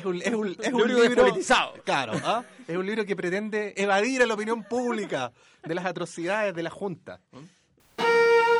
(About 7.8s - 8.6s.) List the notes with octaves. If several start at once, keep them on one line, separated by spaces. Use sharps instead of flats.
A#4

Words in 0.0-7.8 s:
Es un, es un, es Un un libro libro despolitizado. Claro, ¿ah? es un libro que pretende evadir a la opinión pública de las atrocidades de la Junta.